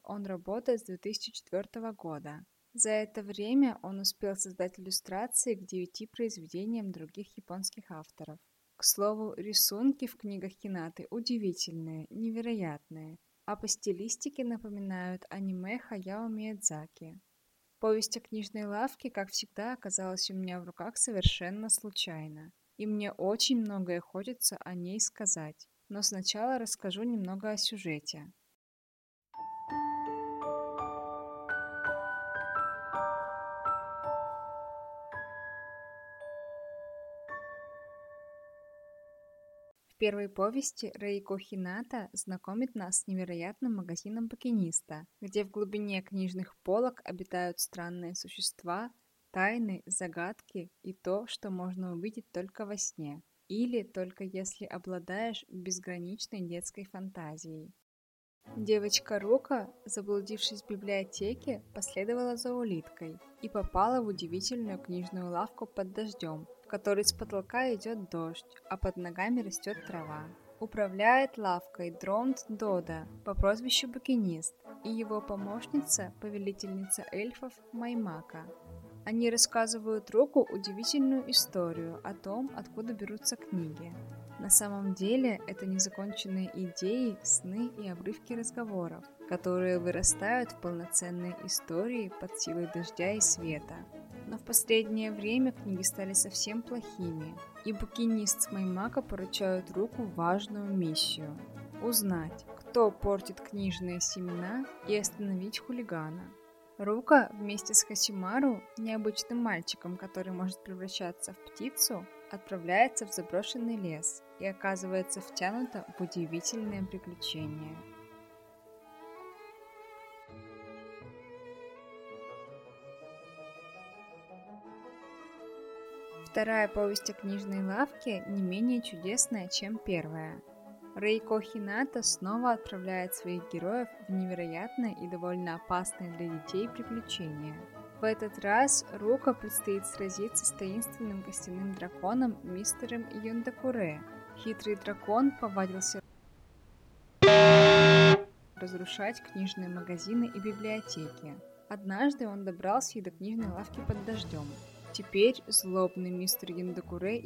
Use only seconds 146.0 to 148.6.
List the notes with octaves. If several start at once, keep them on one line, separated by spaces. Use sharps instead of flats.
G4 D#5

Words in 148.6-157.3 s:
разрушать книжные магазины и библиотеки. Однажды он добрался и до книжной лавки под дождем. Теперь злобный мистер Яндакуре